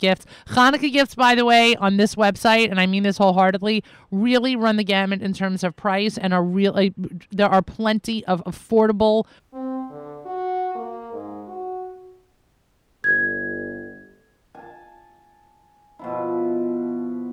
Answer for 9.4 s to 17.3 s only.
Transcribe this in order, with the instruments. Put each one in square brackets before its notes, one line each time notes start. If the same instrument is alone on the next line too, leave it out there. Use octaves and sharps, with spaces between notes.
[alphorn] C4
D3
F#4
A#3
G#2
F#4
[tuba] G1 [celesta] G#6
[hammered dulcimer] G#5 A5
B2 F3 E4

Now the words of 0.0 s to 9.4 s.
gifts. Hanukkah gifts, by the way, on this website, and I mean this wholeheartedly, really run the gamut in terms of price, and are really uh, there are plenty of affordable